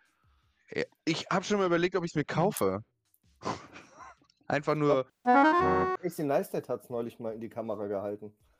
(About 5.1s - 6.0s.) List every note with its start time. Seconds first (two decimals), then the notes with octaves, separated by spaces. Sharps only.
5.27 B3
5.34 C#4
5.43 D#4
5.52 F4
5.60 F2 D#3 F#3 F#4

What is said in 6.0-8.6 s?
Casey Neistat hat es neulich mal in die Kamera gehalten.